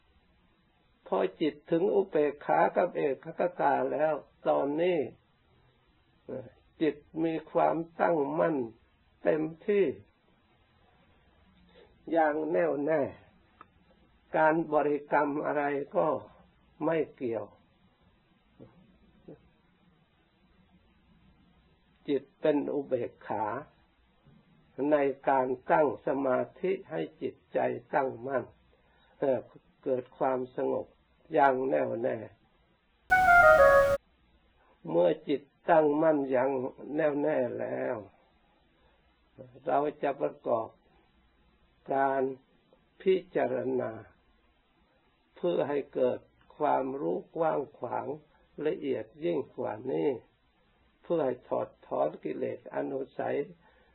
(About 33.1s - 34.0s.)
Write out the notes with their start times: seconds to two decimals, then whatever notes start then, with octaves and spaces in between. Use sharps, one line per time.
33.11 F#5
33.27 F5
33.43 D#5
33.58 C#5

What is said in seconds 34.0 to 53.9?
เมื่อจิตตั้งมั่นอย่างแน่วแน่แล้วเราจะประกอบการพิจารณาเพื่อให้เกิดความรู้กว้างขวางละเอียดยิ่งกว่านี้เพื่อให้ถอดถอนกิเลสอนุสัย